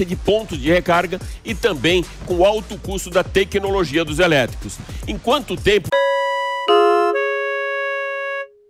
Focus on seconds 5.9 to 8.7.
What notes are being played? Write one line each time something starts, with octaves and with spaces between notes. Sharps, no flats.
C#5 B5
F4 G#4 E6
C#5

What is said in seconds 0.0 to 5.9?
de pontos de recarga e também com o alto custo da tecnologia dos elétricos. Em quanto tempo